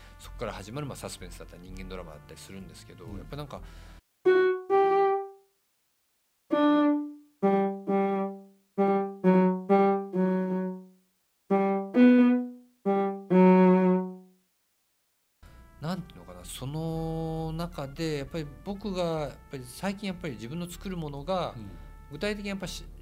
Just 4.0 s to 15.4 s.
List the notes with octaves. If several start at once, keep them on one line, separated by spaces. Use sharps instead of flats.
F#4
G4
D4
G3
G3
G3
F#3
G3
F#3
G3
B3
G3
F#3